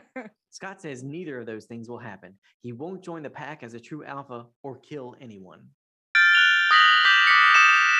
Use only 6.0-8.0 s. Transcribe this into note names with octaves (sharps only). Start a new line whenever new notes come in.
F6 G6 A6 D7
F#6 A6 F7 G7
D#6 A#6 B6 F#7
D6 G6 B6 F7 F#7
D6 B6 C#7
D#6 C#7 E7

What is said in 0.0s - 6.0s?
Scott says neither of those things will happen. He won't join the pack as a true alpha or kill anyone.